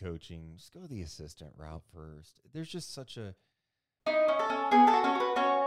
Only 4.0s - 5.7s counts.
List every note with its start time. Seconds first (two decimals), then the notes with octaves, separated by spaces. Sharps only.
4.06 D#4 E4 D#5
4.28 C#4
4.39 A4 A5
4.50 C#4
4.71 B3 G#4 G#5
4.87 A4 A5
4.93 F#4
5.04 C#4 C#5
5.15 F#4 B4
5.36 C#4 F#4 C#5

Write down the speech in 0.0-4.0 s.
coaching just go the assistant route first there's just such a